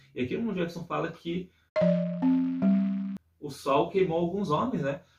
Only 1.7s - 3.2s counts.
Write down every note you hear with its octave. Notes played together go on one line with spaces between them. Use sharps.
D#5
F3 D5
C4
G3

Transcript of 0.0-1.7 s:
E aqui o Jackson fala que